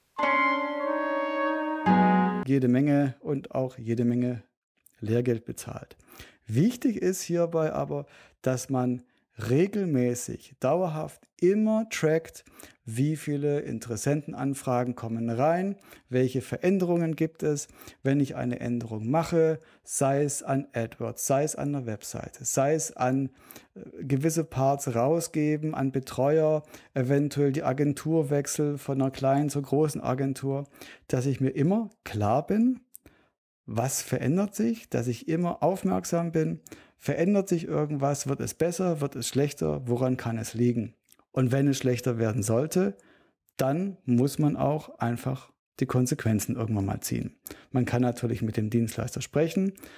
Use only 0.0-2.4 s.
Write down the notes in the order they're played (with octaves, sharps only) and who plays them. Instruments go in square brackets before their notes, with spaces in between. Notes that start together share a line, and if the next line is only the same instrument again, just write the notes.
[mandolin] C#4 D4 [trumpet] C6
[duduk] D#4 [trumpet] C#5
[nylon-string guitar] F#3 B3 [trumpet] G#3 [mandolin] G#4